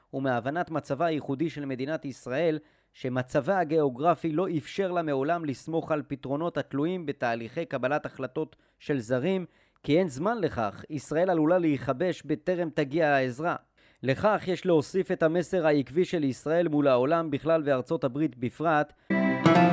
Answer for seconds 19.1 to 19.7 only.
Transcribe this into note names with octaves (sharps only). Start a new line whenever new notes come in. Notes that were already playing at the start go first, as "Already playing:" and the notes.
Already playing: C3 G3 C4 E4
E3
F3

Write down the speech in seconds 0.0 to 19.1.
ומהבנת מצבה הייחודי של מדינת ישראל שמצבה הגיאוגרפי לא אפשר לה מעולם לסמוך על פתרונות התלויים בתהליכי קבלת החלטות של זרים כי אין זמן לכך, ישראל עלולה להיכבש בטרם תגיע העזרה. לכך יש להוסיף את המסר העקבי של ישראל מול העולם בכלל וארצות הברית בפרט